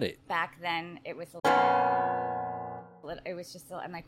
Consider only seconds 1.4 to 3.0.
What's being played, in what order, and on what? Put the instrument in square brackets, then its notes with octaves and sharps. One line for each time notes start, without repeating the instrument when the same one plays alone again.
[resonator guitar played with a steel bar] F2 A#2 B3 C#4